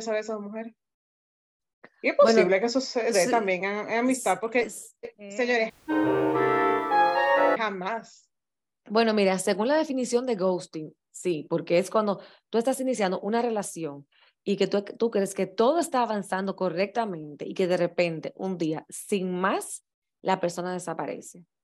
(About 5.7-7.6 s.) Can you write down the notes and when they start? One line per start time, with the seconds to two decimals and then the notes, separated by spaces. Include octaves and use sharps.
5.89 G#2 D3 C4 D#4
6.04 D#2 C3
6.34 A3 A#3 D4 E4 G4 A4
6.90 F3 G#5
7.16 C#5 A#5
7.36 F3 G3 B3 D4 B4 E5